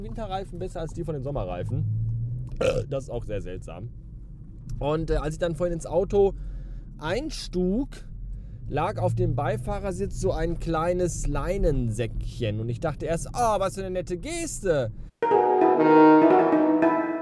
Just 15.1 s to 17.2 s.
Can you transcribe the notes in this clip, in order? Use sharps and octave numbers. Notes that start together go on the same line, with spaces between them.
A#4
B2 G#4
E4
D#3
E3 E4
F#4
E4
D#4
E4